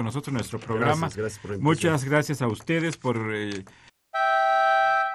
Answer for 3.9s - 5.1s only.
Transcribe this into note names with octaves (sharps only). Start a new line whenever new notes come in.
E5 G5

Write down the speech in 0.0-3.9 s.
nosotros en nuestro programa. Muchas gracias a ustedes por eh,